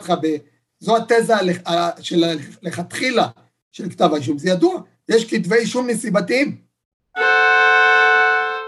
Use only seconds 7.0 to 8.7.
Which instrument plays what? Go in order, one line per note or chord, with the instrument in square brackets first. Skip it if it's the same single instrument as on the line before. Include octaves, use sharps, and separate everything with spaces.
[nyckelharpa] A4 C5 [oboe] F#5